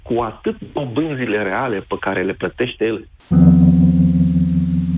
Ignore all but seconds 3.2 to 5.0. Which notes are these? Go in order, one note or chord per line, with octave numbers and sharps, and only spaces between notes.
E2 D#3 F3 B3 C4